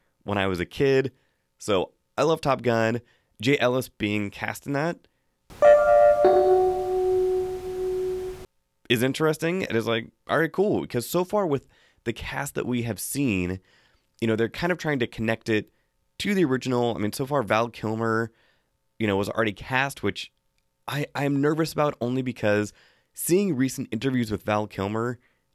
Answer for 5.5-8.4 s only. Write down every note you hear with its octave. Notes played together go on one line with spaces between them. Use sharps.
D5 F5
F#4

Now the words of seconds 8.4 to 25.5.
is interesting. and It is like, all right, cool. Because so far with the cast that we have seen, you know, they're kind of trying to connect it to the original. I mean, so far Val Kilmer, you know, was already cast, which I I am nervous about only because seeing recent interviews with Val Kilmer